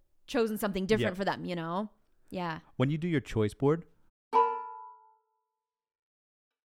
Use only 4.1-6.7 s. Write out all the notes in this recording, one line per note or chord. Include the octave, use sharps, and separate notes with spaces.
A4 A#4 A5 B5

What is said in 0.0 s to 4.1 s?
chosen something different Yep. for them, you know? Yeah. When you do your choice board,